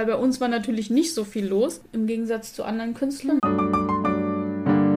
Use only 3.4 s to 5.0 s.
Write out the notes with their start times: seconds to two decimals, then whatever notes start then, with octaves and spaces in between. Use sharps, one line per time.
3.43 G2 F#3 A3 D4 D#6
3.59 D6
3.73 D6
3.89 C6
4.04 G2 F#3 A3 D4 D6
4.66 G2 D3 G3 A#3 D4